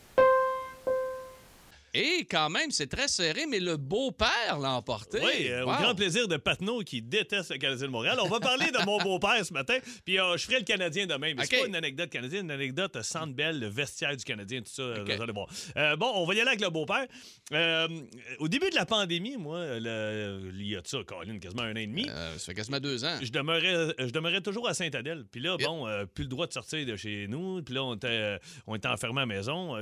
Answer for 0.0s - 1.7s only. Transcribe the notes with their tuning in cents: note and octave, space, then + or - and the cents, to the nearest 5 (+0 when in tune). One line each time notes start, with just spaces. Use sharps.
C5 -5
C5 -15